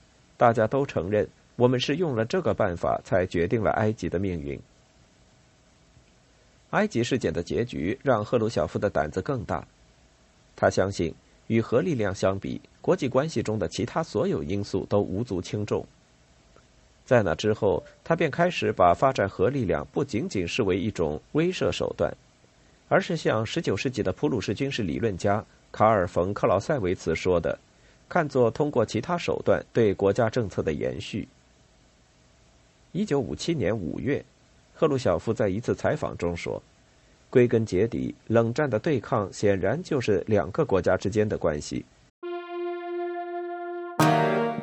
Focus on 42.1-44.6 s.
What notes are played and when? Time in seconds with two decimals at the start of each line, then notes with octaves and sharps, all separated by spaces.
42.23 F4
44.00 D#3 F#3 G3 A3 A#3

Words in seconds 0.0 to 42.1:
：“大家都承认，我们是用了这个办法才决定了埃及的命运。”埃及事件的结局让赫鲁晓夫的胆子更大。他相信，与核力量相比，国际关系中的其他所有因素都无足轻重。在那之后，他便开始把发展核力量不仅仅视为一种威慑手段，而是像19世纪的普鲁士军事理论家卡尔·冯·克劳塞维茨说的，看作通过其他手段对国家政策的延续。1957年5月，赫鲁晓夫在一次采访中说。归根结底，冷战的对抗显然就是两个国家之间的关系：